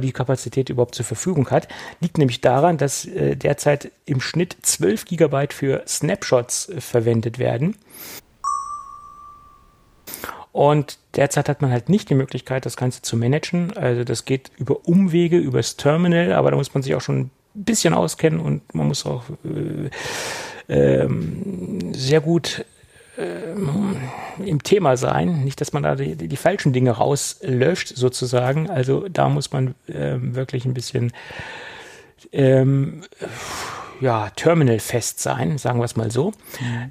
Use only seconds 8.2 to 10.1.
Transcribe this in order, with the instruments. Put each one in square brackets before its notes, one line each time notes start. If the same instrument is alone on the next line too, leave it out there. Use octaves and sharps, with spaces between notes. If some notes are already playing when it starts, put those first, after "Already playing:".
[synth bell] C#6 D6